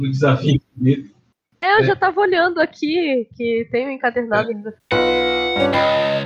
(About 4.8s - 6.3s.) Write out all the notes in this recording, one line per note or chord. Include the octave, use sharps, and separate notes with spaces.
B1 F4 B4 F#5
G2 C#4 D4
C#2 D#5 G5 B5 C7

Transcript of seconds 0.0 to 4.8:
do Desafio Infinito. É, eu já tava olhando aqui que tem um encadernado ainda.